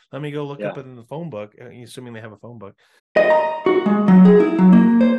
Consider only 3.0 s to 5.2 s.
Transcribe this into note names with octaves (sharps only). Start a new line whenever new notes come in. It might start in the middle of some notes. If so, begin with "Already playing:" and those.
D#5
A#5
F#4
G#3
F#3
G#4
E4
F#3
A#3
C5